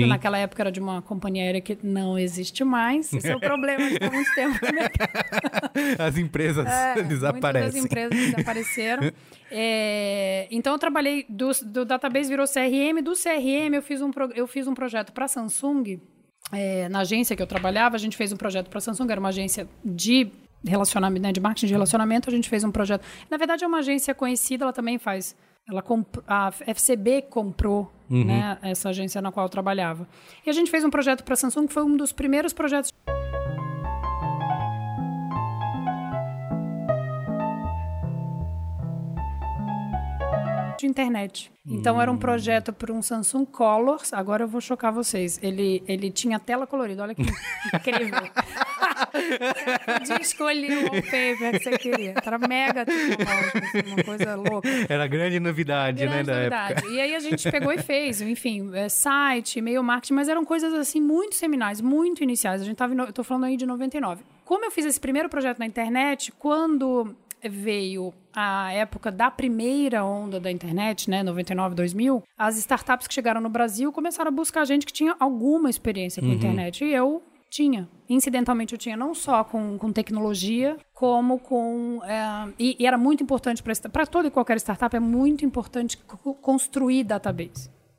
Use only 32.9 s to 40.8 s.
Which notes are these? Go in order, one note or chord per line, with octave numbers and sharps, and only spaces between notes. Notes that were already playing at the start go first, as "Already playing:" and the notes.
C2 C#5
C#5
C3 D#3
C6
C2 A5
C6
C3 D#3 A5
G#5
F#5
A2 G#5
E3 C4
C6
A2 A5
G#5
E3 C4
F#5
C3 E5
E3 A3 C#4
C3 D#5
E3 A3 C#4
A5
E2
C3 E3
E2
C3 E3
C#2 A5
A5
C#3 G#3
G#5
C#2 F#5
C#5
C#3 G#3 D#5
E5
F#5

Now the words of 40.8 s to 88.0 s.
de internet. Então uhum. era um hum. projeto para um Samsung Colors. Agora eu vou chocar vocês. Ele, ele tinha tela colorida. Olha que incrível. Podia escolher o wallpaper que você queria. Era mega tecnológico, assim, uma coisa louca. Era grande novidade, grande né, da novidade. época. E aí a gente pegou e fez, enfim, é, site, e-mail marketing, mas eram coisas assim muito seminais, muito iniciais. A gente tava, eu tô falando aí de 99. Como eu fiz esse primeiro projeto na internet, quando veio a época da primeira onda da internet, né, 99, 2000, as startups que chegaram no Brasil começaram a buscar gente que tinha alguma experiência com uhum. internet. E eu tinha. Incidentalmente, eu tinha não só com, com tecnologia, como com. É, e, e, era muito importante para toda e qualquer startup, é muito importante construir database